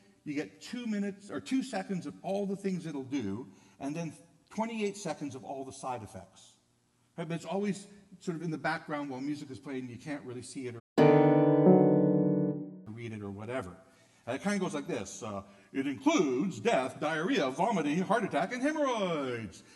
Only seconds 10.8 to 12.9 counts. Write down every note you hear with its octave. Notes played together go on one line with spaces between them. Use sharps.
D3 D#3 B3
F#3